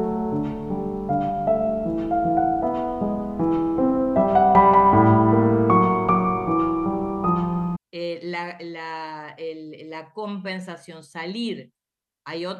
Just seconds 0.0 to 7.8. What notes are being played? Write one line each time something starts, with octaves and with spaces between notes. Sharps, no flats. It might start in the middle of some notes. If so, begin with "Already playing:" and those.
Already playing: F#3 A3
D3
G3
D3 F5
A3 E5
E3
F5
E3
F#5
B3 E5
G#3
E3
C4
G3 E5
F#5
G3 B5
B5
A2
A#3
F#3 C#6
F#3 D6
E3
G3
F3 D#6